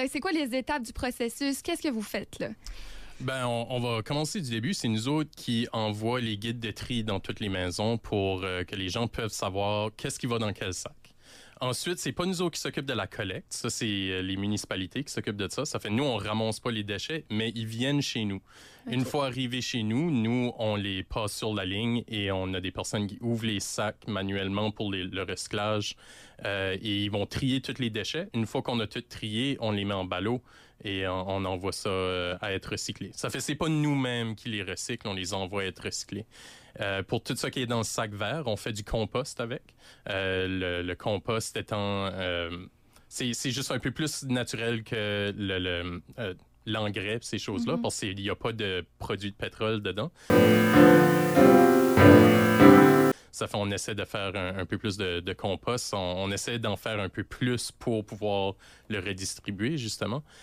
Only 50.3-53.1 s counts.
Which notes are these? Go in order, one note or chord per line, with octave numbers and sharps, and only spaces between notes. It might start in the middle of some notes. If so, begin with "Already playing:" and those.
Already playing: A2 F3 B3 D4
D3 F3 B3
B2 G3 C4 F4
A2 F3 B3 D4
D3 G3 C4 E4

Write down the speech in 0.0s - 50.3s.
C'est quoi les étapes du processus? Qu'est-ce que vous faites là? Ben, on, va commencer du début. C'est nous autres qui envoient les guides de tri dans toutes les maisons pour euh, que les gens peuvent savoir qu'est-ce qui va dans quel sac. Ensuite, c'est pas nous autres qui s'occupent de la collecte. Ça, c'est euh, les municipalités qui s'occupent de ça. Ça fait nous, on ramasse pas les déchets, mais ils viennent chez nous. Une fois arrivés chez nous, nous, on les passe sur la ligne et on a des personnes qui ouvrent les sacs manuellement pour les- le recyclage euh, et ils vont trier tous les déchets. Une fois qu'on a tout trié, on les met en ballot et on, envoie ça euh, à être recyclé. Ça fait c'est pas nous-mêmes qui les recyclent, on les envoie être recyclés. Euh, pour tout ça qui est dans le sac vert, on fait du compost avec. Euh, le, compost étant c'est c'est juste un peu plus naturel que le, l'engrais ces choses-là parce qu'il n'y a pas de produit de pétrole dedans.